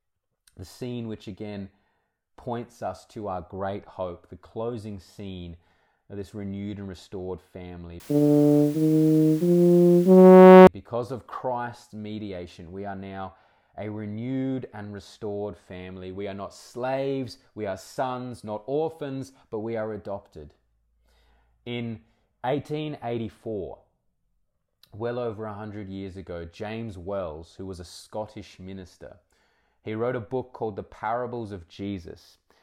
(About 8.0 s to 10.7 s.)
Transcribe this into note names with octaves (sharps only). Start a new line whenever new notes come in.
D3
D#3
F3
F#3